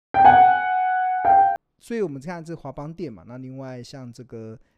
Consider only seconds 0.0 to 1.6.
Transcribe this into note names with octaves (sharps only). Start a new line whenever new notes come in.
G5
F#5 G#5
F5 G5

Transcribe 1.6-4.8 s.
所以我们看这华邦电嘛，那另外像这个